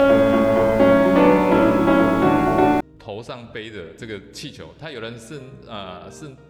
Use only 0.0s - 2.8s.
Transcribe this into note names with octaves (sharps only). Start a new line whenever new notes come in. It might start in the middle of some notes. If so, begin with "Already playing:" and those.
Already playing: C#4
A2
A2
A2
F#3 C#4
F#3
B3 D4
F#3
A2 C#4 E4
F#3
C#4 E4
A2
E3 D4 F#4
A2
D4 F#4